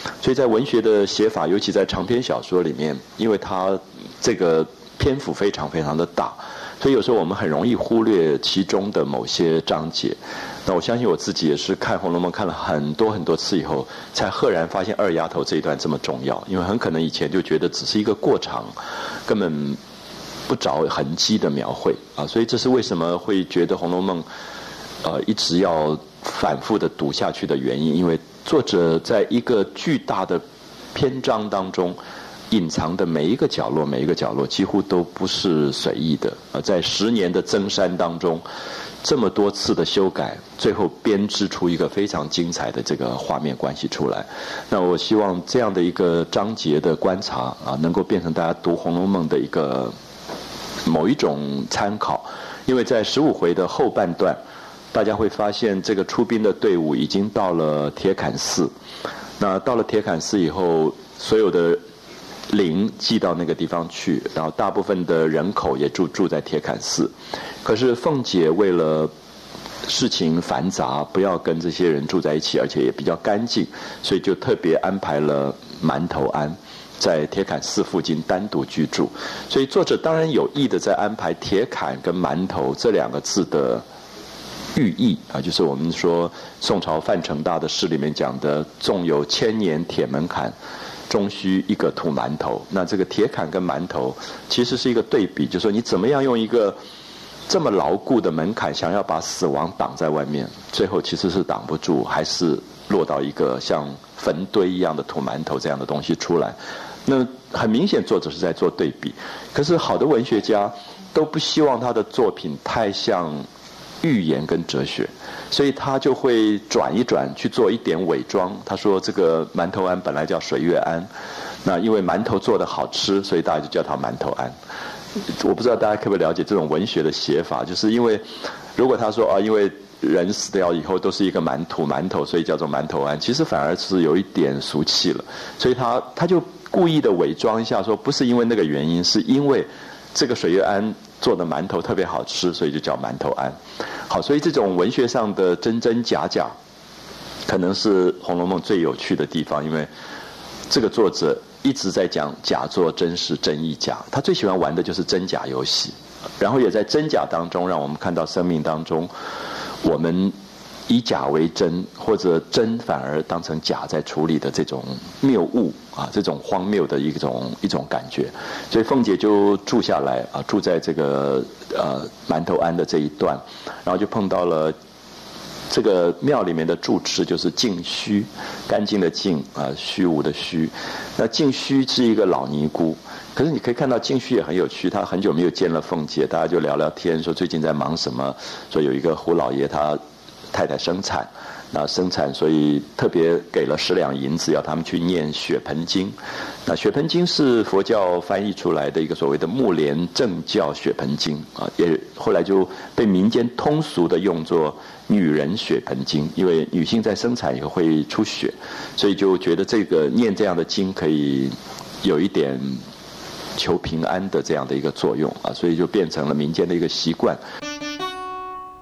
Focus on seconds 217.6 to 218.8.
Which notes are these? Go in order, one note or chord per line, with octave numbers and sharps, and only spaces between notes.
D4
D4
F#4